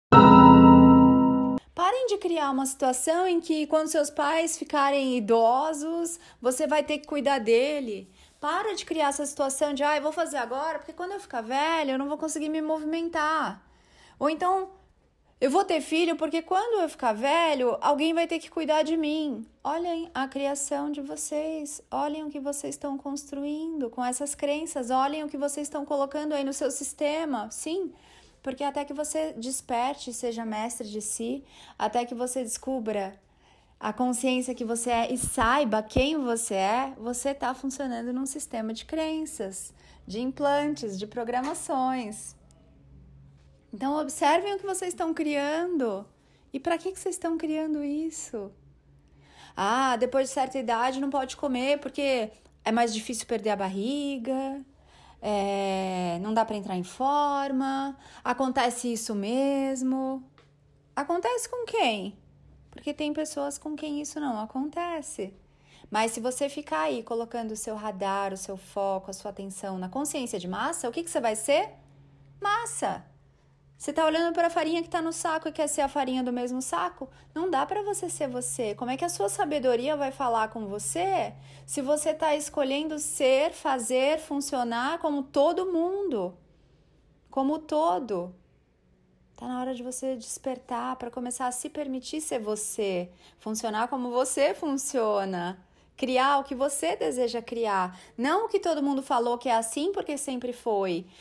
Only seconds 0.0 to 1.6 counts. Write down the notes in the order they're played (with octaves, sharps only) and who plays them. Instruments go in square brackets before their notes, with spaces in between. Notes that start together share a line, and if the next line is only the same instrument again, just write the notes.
[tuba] F2 [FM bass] C#3 [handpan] G#3 C4 B4 [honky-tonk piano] A#5 E6